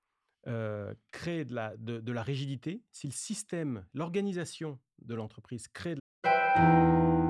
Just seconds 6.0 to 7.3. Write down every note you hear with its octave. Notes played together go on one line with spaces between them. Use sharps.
B4 C5 E5 G5
E2 D#4